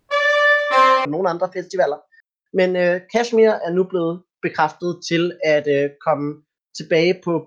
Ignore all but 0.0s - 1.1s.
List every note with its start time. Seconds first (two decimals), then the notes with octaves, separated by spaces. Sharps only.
0.11 D5
0.71 C4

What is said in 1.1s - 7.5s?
nogen andre festivaler. Men øh, Kashmir er nu blevet bekræftet til at øh, komme tilbage på